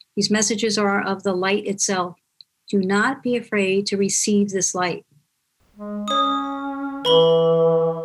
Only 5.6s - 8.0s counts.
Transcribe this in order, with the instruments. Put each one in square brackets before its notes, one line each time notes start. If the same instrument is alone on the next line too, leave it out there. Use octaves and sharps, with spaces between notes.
[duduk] G#3
[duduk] C#4 [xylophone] C#5 D#6
[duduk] E3 [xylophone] B4 B5 G7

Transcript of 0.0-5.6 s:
These messages are of the light itself. Do not be afraid to receive this light.